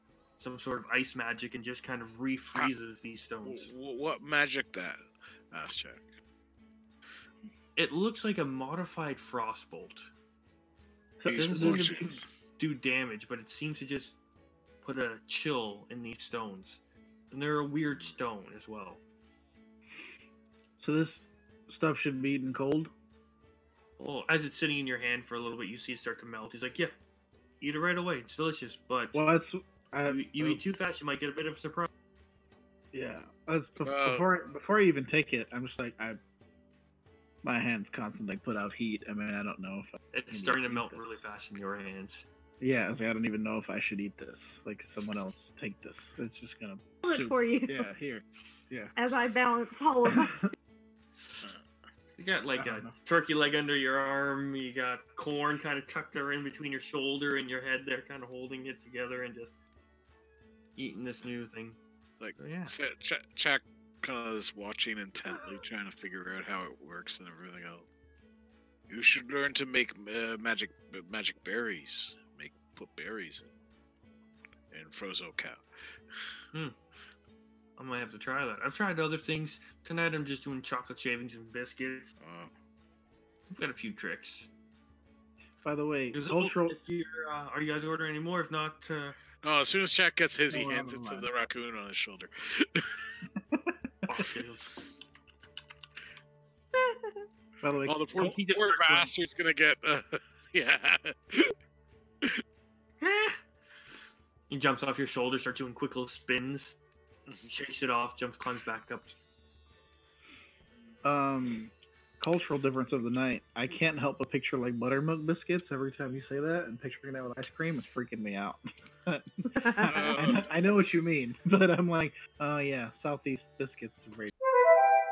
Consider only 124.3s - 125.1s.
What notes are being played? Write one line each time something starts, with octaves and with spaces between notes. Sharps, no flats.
C5
B4
E5
G5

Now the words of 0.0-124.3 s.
some sort of ice magic, and just kind of refreezes these stones. W- what magic that? Asked Jack. It looks like a modified frostbolt. It He's doesn't seem watching. to do damage, but it seems to just put a chill in these stones, and they're a weird stone as well. So this stuff should be eaten cold. Well, as it's sitting in your hand for a little bit, you see it start to melt. He's like, "Yeah, eat it right away. It's delicious, but Well, that's. I, you, you eat too fast, you might get a bit of a surprise." Yeah, that's, bef- Uh, before before I even take it, I'm just like I. My hands constantly put out heat. I mean, I don't know if. I, It's starting to melt really fast in your hands. yeah, I like, I don't even know if I should eat this. Like someone else take this. It's just gonna. Hold it for you. Yeah, here. Yeah. As I balance all of them. You got like a know. turkey leg under your arm. You got corn kind of tucked there in between your shoulder and your head there, kind of holding it together and just eating this new thing. Like, So, yeah. Ch- Ch- Jack kind of is watching intently, trying to figure out how it works and everything else. You should learn to make uh, magic uh, magic berries. Make put berries in. In Frozo cow. I might have to try that. I've tried other things. Tonight I'm just doing chocolate shavings and biscuits. Uh, I've got a few tricks. By the way, Is cultural. if you're, uh, are you guys ordering any more? If not, uh, no, as soon as Jack gets his, he No, we're hands it to the raccoon on his shoulder. fuck it. By the way, Oh, the poor, He just poor going- bastard's gonna get. Uh, yeah. he jumps off your shoulder, starts doing quick little spins. Shakes it off, jumps, climbs back up. um, cultural difference of the night. I can't help but picture like buttermilk biscuits every time you say that, and picturing that with ice cream is freaking me out. I, know, I know what you mean, but I'm like, oh yeah, southeast biscuits are very